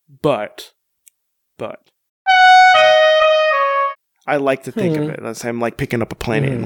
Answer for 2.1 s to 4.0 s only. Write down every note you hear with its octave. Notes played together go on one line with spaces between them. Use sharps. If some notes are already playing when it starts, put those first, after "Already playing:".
F#5
D#5
D#5
C#5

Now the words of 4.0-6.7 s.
I like to think Hmm. of it as him like picking up a planet and Mhm.